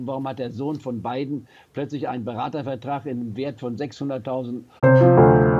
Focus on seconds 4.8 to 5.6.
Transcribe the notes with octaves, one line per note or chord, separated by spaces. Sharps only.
C3 C5
F3
D2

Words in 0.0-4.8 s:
Warum hat der Sohn von Biden plötzlich einen Beratervertrag in Wert von 600.000